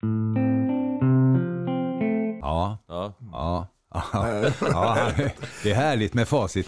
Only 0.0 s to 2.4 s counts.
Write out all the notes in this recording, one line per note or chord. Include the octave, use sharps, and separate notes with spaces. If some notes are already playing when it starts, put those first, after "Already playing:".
A2
C4
D4
C3
F3
C4
A3